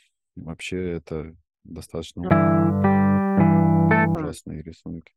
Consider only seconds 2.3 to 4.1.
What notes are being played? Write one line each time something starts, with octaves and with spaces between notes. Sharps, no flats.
G2 D3 E3 E4
G3 G4
G2 E3
A3 A4